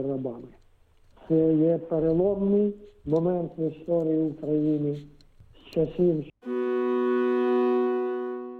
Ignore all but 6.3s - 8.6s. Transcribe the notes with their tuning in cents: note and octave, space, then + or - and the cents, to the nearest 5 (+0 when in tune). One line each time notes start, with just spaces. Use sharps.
B3 +0 F#4 +0